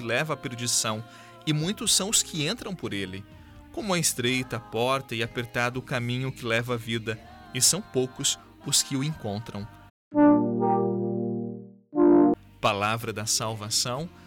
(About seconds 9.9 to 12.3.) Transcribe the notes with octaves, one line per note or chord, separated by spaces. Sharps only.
A#2 G3 A#3 D4
G4 A#4
D3 G3 A#3 D4 F4